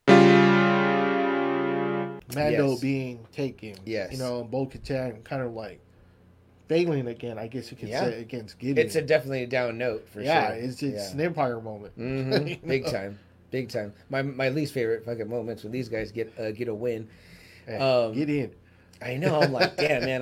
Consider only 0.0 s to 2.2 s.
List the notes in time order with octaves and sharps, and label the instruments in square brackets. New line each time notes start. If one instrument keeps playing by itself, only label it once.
[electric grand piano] C#3 G3 F4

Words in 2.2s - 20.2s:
Mando Yes. being taken. Yes. You know, Bo Katan kind of like failing again. I guess you could Yeah. say against Gideon. it's a definitely a down note for yeah, sure. it's it's yeah. an Empire moment. Mhm, You big know? time. big time. My my least favorite fucking moments when these guys get uh, get a win. Hey, Um, get in. I know. I'm like, damn, man.